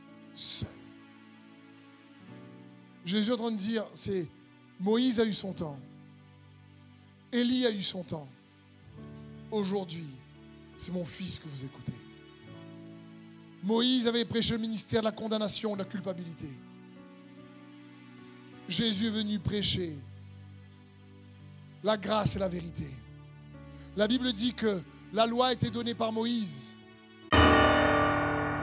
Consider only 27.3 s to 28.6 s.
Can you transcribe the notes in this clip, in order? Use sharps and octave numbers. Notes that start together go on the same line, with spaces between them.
D1 G1 D2 D5 D#5